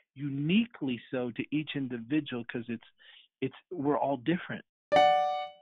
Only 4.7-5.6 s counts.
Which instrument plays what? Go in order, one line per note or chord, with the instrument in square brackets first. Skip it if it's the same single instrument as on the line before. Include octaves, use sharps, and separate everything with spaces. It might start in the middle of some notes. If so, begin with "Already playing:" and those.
[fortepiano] D5 F#5